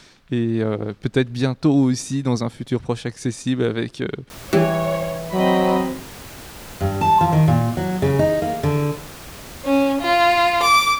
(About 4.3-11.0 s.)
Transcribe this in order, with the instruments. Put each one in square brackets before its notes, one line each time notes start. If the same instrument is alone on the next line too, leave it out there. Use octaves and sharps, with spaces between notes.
[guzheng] E3 [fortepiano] G3 [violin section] C#5
[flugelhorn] F#3 [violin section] C4 D#5 B5
[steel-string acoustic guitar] G2
A5
F3
D#3
A#2
F#3
C#3
D#4
A#3
D3
[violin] C#4
F4
D6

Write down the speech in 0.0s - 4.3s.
Et euh, peut-être bientôt aussi dans un futur proche accessible avec euh,